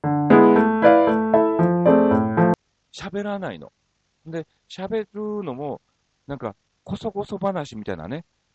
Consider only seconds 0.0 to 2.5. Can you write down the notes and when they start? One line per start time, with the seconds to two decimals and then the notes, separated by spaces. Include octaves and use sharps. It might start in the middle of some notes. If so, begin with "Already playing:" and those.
0.04 D3
0.30 G#3 B3 E4
0.56 A3
0.82 E4 B4 D5 F5
1.07 A3
1.34 E4 A4 E5
1.59 F3
1.86 A3 C4 G#4 D5
2.11 A2
2.37 F3 A3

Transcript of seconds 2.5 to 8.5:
喋らないの。で、喋るのも、なんか、こそこそ話みたいなね、